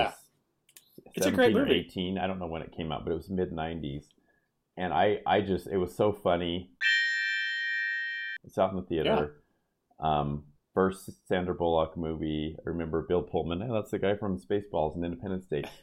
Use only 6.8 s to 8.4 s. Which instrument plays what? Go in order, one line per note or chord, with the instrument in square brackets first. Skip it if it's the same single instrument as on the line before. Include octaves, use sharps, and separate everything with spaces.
[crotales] G6 A6 A#6 D7 E7 G7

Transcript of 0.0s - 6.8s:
was. It's a great movie. 18. I don't know when it came out, but it was mid 90s. And I, I just, it was so funny.